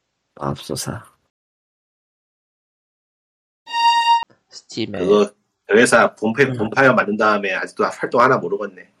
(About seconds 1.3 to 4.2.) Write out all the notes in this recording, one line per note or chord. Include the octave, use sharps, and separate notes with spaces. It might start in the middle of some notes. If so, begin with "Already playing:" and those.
A#5